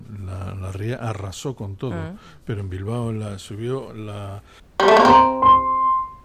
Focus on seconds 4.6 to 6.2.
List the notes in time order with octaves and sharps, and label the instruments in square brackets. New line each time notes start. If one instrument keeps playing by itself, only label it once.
[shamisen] G3
A3
A#3
[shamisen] C4 [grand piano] A#5
[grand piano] C6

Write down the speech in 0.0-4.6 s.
la, la ría arrasó con todo. Ah. Pero en Bilbao la, subió la,